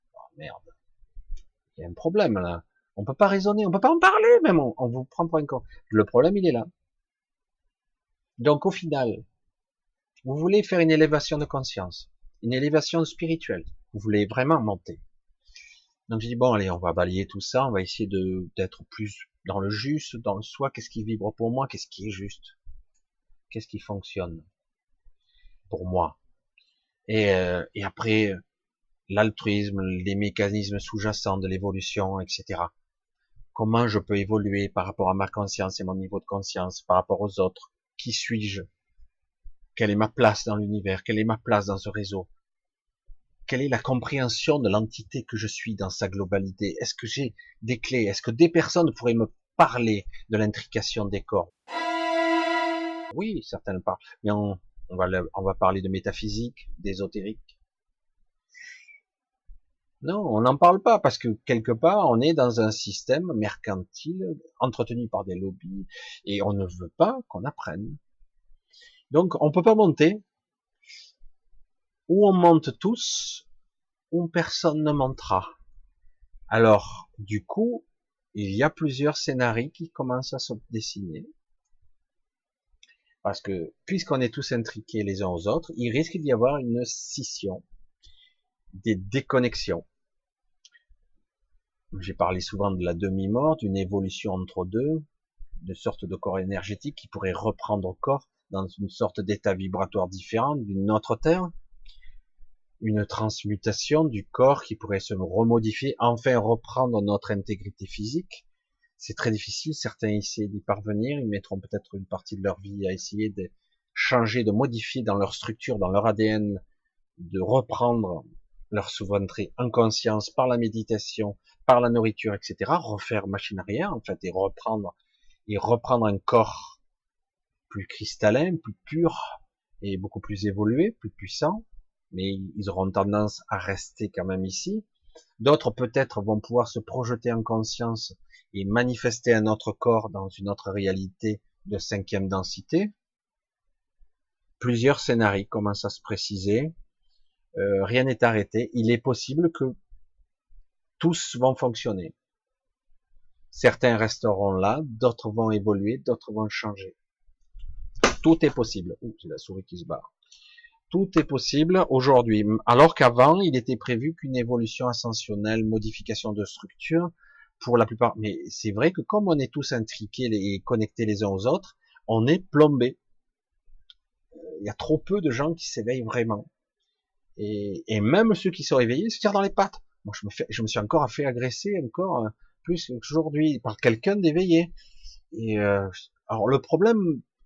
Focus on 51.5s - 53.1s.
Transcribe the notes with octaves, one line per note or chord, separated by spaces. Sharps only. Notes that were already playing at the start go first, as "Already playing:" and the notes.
E4 F5 B5